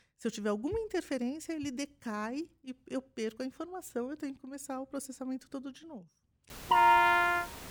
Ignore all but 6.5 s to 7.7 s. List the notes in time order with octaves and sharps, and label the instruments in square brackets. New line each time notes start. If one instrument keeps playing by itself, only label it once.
[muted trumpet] F4 [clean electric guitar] A#5